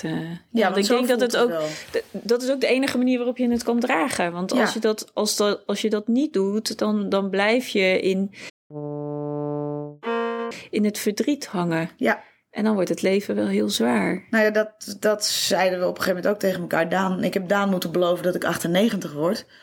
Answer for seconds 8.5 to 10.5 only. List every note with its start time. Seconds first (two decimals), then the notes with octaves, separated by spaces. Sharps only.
8.72 D3
10.03 A#3 C5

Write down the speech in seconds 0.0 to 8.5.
eh. ja, want want ik zo denk dat het ook, dat is ook de enige manier waarop je het kan dragen. Want als, Ja. je, dat, als, dat, als je dat niet doet, dan, dan blijf je in,